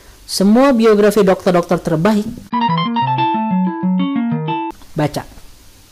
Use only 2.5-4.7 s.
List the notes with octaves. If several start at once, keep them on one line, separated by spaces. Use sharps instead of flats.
A#3 B5
A#5
E3 B5
C6
A#3
A#5
C3
A5
E4 A5
A3
F#3
E4
F#3
C#4
A#3
D#3
E4 A5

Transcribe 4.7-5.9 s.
baca